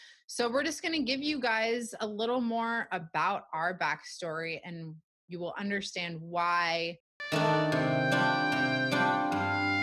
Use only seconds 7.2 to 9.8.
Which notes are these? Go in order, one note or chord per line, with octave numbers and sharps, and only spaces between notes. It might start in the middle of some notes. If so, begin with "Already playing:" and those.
Already playing: D5
D#3 A3 D4
C3 G5
G3 D4 F4
C3
G3 D4 F4
G2 F5